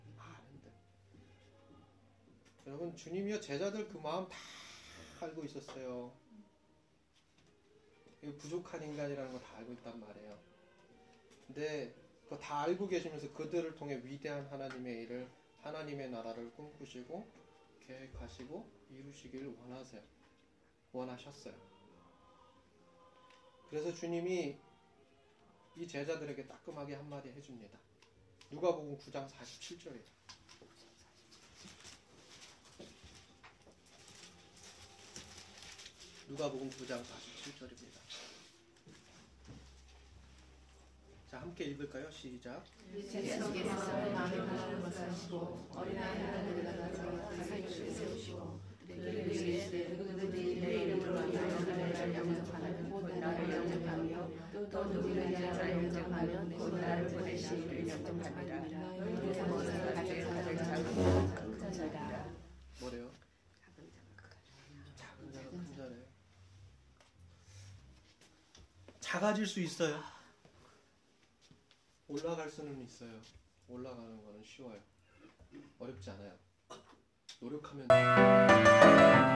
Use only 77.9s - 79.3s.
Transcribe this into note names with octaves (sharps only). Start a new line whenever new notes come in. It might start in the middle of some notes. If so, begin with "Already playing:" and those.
Already playing: B2 E5
G3 B3
A2 D5
D5
E3 G#3 C#4 D#5
E5
C3